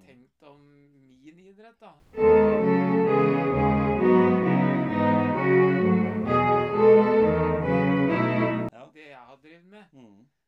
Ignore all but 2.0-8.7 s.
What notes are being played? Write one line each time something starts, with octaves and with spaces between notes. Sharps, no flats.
D#2 D#3 G#3 B3 A4
C#3 F#3 A3 C#4 A4
C#3 E3 G#3 B3 G#4
D#2 C#3 G#3 G#4
G#2 F#3 B3 D#4 F#4
C#3 F#3 B3 D#4 E4
G#2 E3 B3 D#4
C#3 F#3 C#4 F#4
G#2 F#3 A3
E2 B2 F#3 G#4
B2 G#3 B3 A4
E2 D#3 A3
C#3 F#3 C#4 B4
B2 F#3 A3 D#4 E4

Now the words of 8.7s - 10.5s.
Ja. Det jeg har drevet med. Mm,